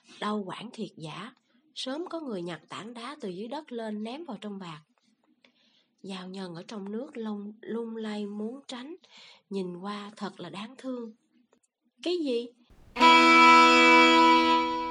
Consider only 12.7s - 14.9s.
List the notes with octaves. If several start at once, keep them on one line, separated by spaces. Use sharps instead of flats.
B3 E4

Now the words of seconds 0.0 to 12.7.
đau quản thiệt giả, sớm có người nhặt tảng đá từ dưới đất lên ném vào trong bạc. Giao nhân ở trong nước lông lung lay muốn tránh, nhìn qua thật là đáng thương. Cái gì?